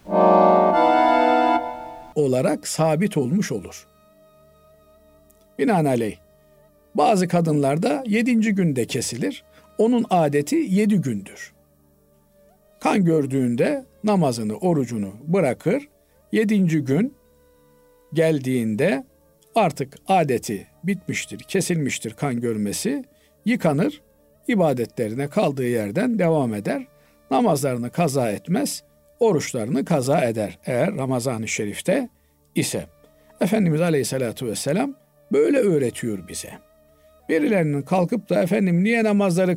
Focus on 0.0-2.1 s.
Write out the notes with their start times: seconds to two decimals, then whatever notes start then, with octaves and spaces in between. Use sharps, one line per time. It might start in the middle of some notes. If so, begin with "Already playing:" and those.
0.07 F#3 G#3 A#3 D4 D#4
0.72 B3 D#4 E4 F5 F#5 A5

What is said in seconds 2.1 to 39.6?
olarak sabit olmuş olur. Binaenaleyh bazı kadınlarda 7. günde kesilir. Onun adeti 7 gündür. Kan gördüğünde namazını, orucunu bırakır. 7. gün geldiğinde artık adeti bitmiştir, kesilmiştir kan görmesi, yıkanır, ibadetlerine kaldığı yerden devam eder. Namazlarını kaza etmez, oruçlarını kaza eder eğer Ramazan-ı Şerif'te ise. Efendimiz Aleyhisselatü Vesselam böyle öğretiyor bize. Birilerinin kalkıp da efendim niye namazları